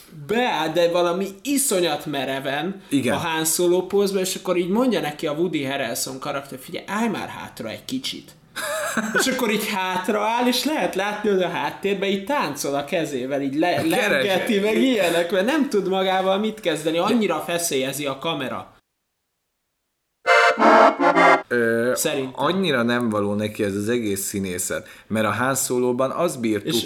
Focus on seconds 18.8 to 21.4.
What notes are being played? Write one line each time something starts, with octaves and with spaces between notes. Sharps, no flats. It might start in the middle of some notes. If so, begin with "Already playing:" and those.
A#4 C5 D5 F5 E6 F#6
A3 A#3 C#4 D#4 F4 A4
F3 C#4 D4 F4
F3 C#4 E4 G4 D#5 F5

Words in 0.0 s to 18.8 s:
beáll, de valami iszonyat mereven Igen. a Han Solo pózba, és akkor így mondja neki a Woody Harrelson karakter, figyelj, állj már hátra egy kicsit. és akkor így hátraáll, és lehet látni, hogy a háttérben így táncol a kezével, így le, lengeti, meg ilyenek, mert nem tud magával mit kezdeni, annyira feszélyezi a kamera.